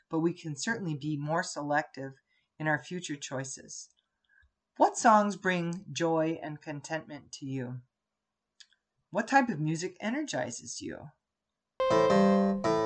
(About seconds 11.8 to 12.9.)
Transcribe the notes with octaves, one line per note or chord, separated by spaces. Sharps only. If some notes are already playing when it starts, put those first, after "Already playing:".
Already playing: C5
A2
G2
A2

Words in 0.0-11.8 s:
but we can certainly be more selective in our future choices. What songs bring joy and contentment to you? What type of music energizes you?